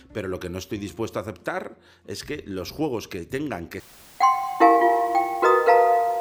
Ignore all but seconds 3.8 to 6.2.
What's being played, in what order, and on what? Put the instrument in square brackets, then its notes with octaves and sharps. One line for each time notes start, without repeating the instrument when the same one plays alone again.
[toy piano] F#5 G5 C6
E4 G4 A#4 F5 G#5
F4
G5
F#4 A#4 B4 D#5 A#5 D#6
A#4 B4 F5 A5 A#5